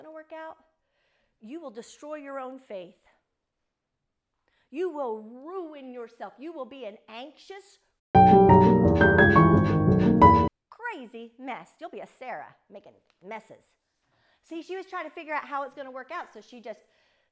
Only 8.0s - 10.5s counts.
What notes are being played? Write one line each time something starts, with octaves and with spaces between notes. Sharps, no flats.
B1 G5
G3
B1 A#5
A#3
E2
G3 G6
C#2 G#6
E3 C#6
G#1
D#3
B1
A#3
E2 B5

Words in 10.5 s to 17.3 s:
crazy mess. You'll be a Sarah making messes. See, she was trying to figure out how it's going to work out, so she just